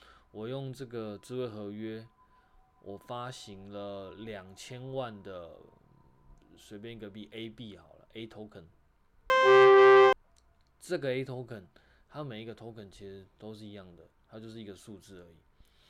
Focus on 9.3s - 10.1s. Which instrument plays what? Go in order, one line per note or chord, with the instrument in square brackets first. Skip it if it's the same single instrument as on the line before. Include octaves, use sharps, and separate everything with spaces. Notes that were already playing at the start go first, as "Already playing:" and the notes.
Already playing: [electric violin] C5
[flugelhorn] G4
[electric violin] C5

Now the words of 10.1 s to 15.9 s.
这个 A token。它每一个 token 其实都是一样的，它就是一个数字而已。